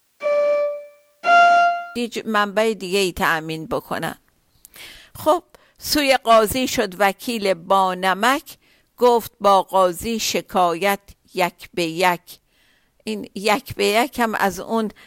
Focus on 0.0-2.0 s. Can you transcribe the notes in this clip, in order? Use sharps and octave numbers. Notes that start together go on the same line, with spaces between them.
D5
F5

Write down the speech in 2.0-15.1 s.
یه منبع دیگه ای تأمین بکنن. خب سوی قاضی شد وکیل با نمک گفت با قاضی شکایت یک به یک. این یک به یک هم از اون